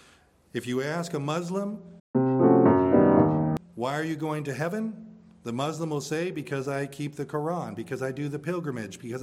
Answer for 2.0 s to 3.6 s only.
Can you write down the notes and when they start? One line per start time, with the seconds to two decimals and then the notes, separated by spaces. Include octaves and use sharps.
2.15 C3
2.39 F3 A3 C#4 F#4
2.65 F#2
2.91 D#3 G3 B3 D#4
3.17 D#2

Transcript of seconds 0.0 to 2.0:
If you ask a Muslim,